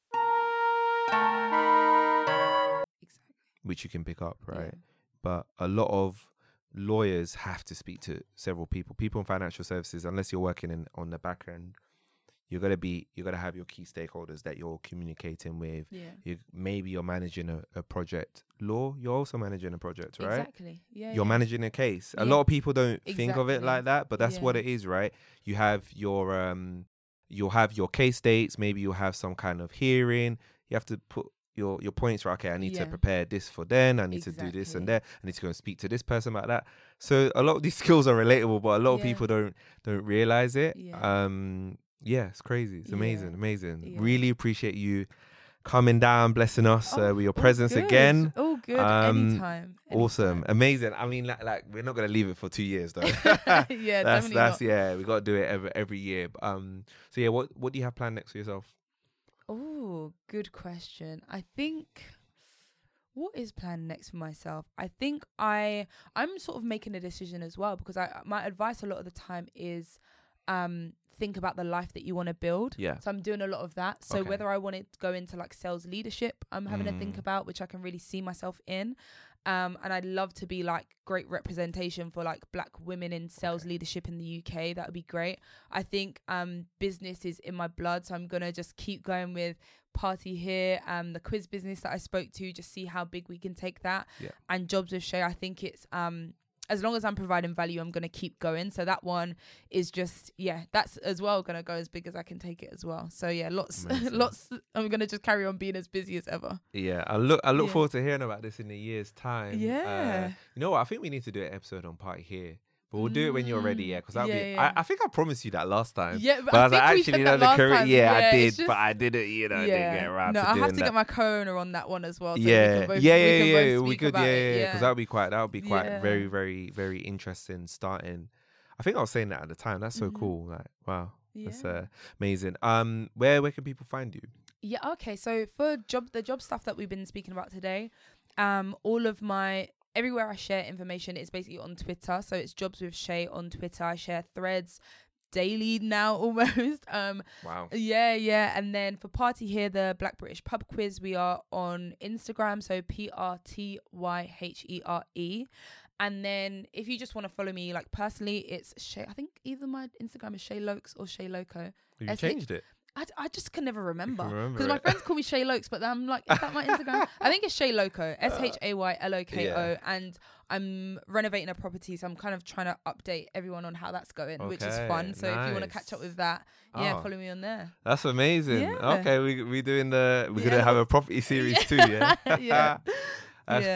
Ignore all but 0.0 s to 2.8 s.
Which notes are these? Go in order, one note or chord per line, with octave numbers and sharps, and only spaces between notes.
A#4 A#5
A3 G5
D#4 B5
D#3 C#5 B5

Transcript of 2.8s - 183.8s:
exactly. which you can pick up, right? Yeah. but a lot of lawyers have to speak to several people people in financial services unless you're working in on the back end you're going to be you're going to have your key stakeholders that you're communicating with Yeah. you maybe you're managing a, a project law you're also managing a project right Exactly. Yeah. you're yeah. managing a case a Yeah. lot of people don't think of it like that but that's what it is right you have your um you'll have your case dates maybe you'll have some kind of hearing you have to put your your points right okay i need to prepare this for then i need to do this and Exactly. that i need to go and speak to this person about that so a lot of these skills are relatable but a lot of people don't don't realize it Yeah. um yeah it's crazy it's amazing Yeah. amazing Yeah. really appreciate you coming down blessing us uh, Oh, with your presence good. again Oh, good. Um, anytime. Awesome, anytime. amazing. I mean, like, like we're not gonna leave it for two years though. yeah, that's definitely that's not. yeah. We gotta do it every every year. But, um. So yeah, what what do you have planned next for yourself? Oh, good question. I think what is planned next for myself? I think I I'm sort of making a decision as well because I my advice a lot of the time is um think about the life that you want to build. Yeah. So I'm doing a lot of that. So Okay. whether I want to go into like sales leadership, I'm having to think Mm. about which I can really see myself in. Um and I'd love to be like great representation for like black women in sales leadership in the UK. That would be great. I think um business is in my blood, so I'm gonna just keep going with PRTY HERE, um the quiz business that I spoke to, just see how big we can take that. Yeah. And jobs with Shay, I think it's um as long as I'm providing value, I'm gonna keep going. So that one is just yeah, that's as well gonna go as big as I can take it as well. So yeah, lots lots I'm gonna just carry on being as busy as ever. Yeah, I look I look Yeah. forward to hearing about this in a year's time. Yeah. Uh, you know what? I think we need to do an episode on PRTY HERE. But we'll do it when you're ready, yeah. Because Mm, Yeah, be. yeah. I, I think I promised you that last time. Yeah, but but I, I was like, actually, said you that know, the career, time. yeah, I did, just- but I didn't, you know, I didn't get around no, to I have to that. get my co-owner on that one as well. So yeah, can both, yeah, we yeah, yeah. We could, yeah, yeah, because that would be quite, that would be quite Yeah. very, very, very interesting. Starting, I think I was saying that at the time. That's so cool. Like, wow, that's Mm-hmm. Yeah. uh, amazing. Um, where where can people find you? Yeah, okay. So for job the job stuff that we've been speaking about today, um, all of my everywhere I share information is basically on Twitter. So it's jobs with Shay on Twitter. I share threads daily now almost. Um Wow. yeah, yeah. And then for PRTY HERE, the Black British Pub Quiz, we are on Instagram. So P R T Y H E R E. And then if you just want to follow me like personally, it's Shay. I think either my Instagram is Shay Lokes or Shay Loko. Have you changed it? I, I just can never remember because my friends call me Shay Lokes, but I'm like, is that my Instagram? I think it's Shay Loko, S H A Y L O K O, and I'm renovating a property, so I'm kind of trying to update everyone on how that's going, which is fun. Okay, So if you want to catch up with that, yeah, Oh. follow me on there. That's amazing. Yeah. Okay, we we doing the we're Yeah. gonna have a property series too. Yeah. Yeah. That's Yeah.